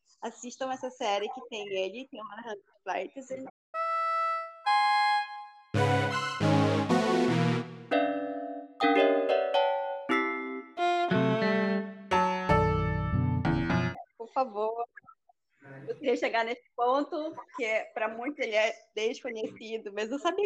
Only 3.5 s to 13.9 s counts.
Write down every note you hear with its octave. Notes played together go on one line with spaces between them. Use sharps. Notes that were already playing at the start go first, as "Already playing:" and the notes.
E5
G#5 C6
G#2 C#3 B4 F#5
C6 E6 F#6
G#2 D#3 G#3 C#4
F3 A3 B3 F#4
B2 E3 A#3
C#4 D4 B4 D5 E5 F5
C#4 D4 A#4 F5 G5 D#6
G4 A#4 C#5 D#5 E5
B4 C#5 D5 E5 F#5
C#5 F#5 G5 A5
C4 E4 G4 E6 B6 C7
F4
C3 F#3 A3
G3
F#3 A5
A#1 F#2 D#3 A4 D5 E6
F#2 B2 D3
D1 E2 C#3
F#2 B2 F3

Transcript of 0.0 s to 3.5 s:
assistam essa série que tem ele, tem o Alejandro Flights,